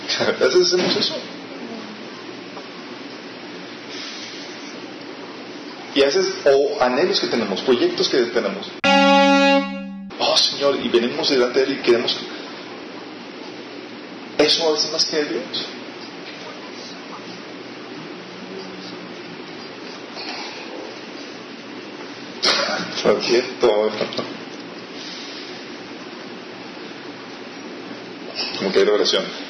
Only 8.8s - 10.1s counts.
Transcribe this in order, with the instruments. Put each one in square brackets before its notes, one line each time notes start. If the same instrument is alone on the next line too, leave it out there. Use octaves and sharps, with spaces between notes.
[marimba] G3 [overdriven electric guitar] C#4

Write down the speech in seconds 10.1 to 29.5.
Oh Señor, y venimos delante de Él y queremos. Eso a veces más que Dios. Lo siento. Como que hay revelación.